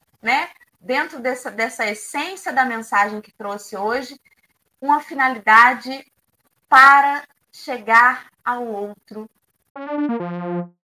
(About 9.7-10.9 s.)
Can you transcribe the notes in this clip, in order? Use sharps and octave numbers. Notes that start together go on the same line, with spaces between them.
C#4
D4
D4
A#3
F3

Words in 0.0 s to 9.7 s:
né? dentro dessa, dessa essência da mensagem que trouxe hoje, uma finalidade para chegar ao outro.